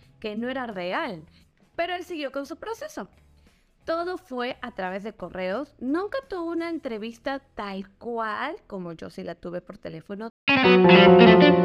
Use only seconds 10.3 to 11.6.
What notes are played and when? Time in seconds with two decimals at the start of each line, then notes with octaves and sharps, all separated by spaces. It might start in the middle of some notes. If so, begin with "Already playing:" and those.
10.49 C#4
10.57 C4
10.64 F#3 B3
10.84 F3
10.90 F#3
10.95 F3 G3
11.06 F#3
11.20 A#3
11.26 F3 A3
11.42 D4